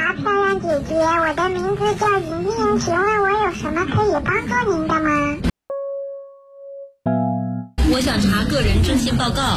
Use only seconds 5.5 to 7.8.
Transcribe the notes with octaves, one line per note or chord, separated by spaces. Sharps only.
C#5
A#2 F#3 B3 E5 F5 G#5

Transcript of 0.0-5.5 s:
漂亮姐姐，我的名字叫莹莹，请问我有什么可以帮助您的吗？